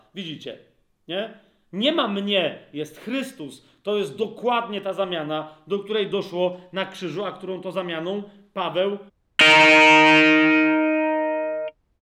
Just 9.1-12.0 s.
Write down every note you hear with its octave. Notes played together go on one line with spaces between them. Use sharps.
D#4 A#4